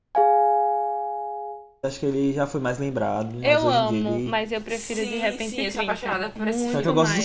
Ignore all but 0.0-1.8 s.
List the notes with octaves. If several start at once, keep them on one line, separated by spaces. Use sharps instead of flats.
G#4 F5 G#5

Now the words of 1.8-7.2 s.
Acho que ele já foi mais lembrado. mas Eu amo, ele... mas eu prefiro De Sim, Repente sim, eu 30. sou apaixonada por esse Muito Só que eu gosto mais.